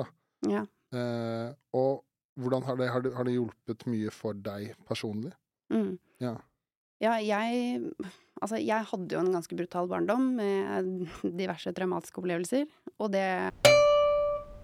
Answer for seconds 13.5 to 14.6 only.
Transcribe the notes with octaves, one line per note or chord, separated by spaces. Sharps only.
D5